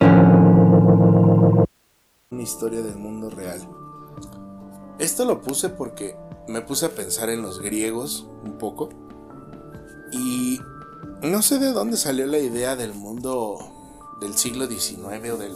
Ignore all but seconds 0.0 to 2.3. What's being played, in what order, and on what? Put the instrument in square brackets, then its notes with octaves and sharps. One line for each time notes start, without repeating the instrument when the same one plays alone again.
[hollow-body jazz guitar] F2 D3 C#4 [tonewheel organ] A2 D#3 F3